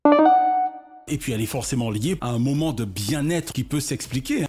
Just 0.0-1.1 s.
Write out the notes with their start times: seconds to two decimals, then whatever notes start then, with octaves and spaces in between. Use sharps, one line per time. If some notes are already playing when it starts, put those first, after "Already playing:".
0.05 D4
0.12 D5
0.19 D#4
0.25 F#5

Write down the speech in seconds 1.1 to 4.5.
Et puis elle est forcément liée à un moment de bien-être qui peut s'expliquer.